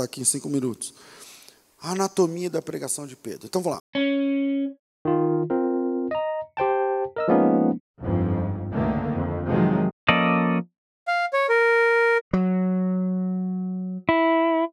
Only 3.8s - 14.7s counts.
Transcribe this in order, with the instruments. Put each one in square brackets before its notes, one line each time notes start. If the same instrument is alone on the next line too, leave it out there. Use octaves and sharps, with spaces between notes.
[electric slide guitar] C#4
[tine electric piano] D#3 F4
C4 F4 A#4
D#5 A#5
G4 C5 G5 A5
A#4 D#5 E6
F3 G#3 A#3 B3 C#4 D#4
[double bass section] G1 F2 G#2
C#2 D3 D#3 A3 A#3
F2
C3 D#3 F3 F#3 G#3
[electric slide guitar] F3 A#3 C#4 A4 D5 D#5
[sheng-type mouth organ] F5
C#5
A#4
[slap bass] F#3
[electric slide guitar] E4